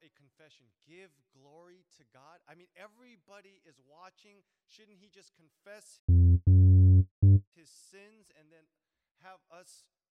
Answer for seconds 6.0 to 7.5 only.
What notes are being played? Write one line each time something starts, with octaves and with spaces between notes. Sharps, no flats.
F2
F#2
G2